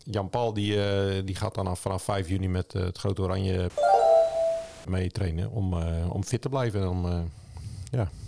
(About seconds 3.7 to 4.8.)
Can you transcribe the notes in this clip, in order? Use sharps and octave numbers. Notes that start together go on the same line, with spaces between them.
D5
F5
G5
A#4
E5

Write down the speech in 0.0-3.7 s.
Jan Paul die, eh, die gaat dan af, vanaf 5 juni met het Grote Oranje